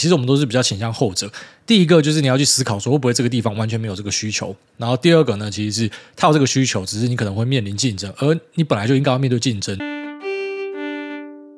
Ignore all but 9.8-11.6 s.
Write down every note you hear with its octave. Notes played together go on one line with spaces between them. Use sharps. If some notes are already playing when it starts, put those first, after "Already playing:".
Already playing: D4
G4
D4